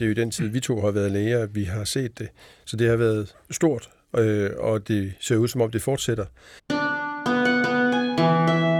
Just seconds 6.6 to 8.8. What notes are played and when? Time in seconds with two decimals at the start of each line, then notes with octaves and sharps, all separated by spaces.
6.70 D4
7.26 B3
7.45 F#5
7.64 B3
7.92 G#5
8.18 E3
8.47 E5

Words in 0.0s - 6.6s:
jo i den tid, vi to har været læger, at vi har set det. Så det har været stort, øh, og det ser ud som om, det fortsætter.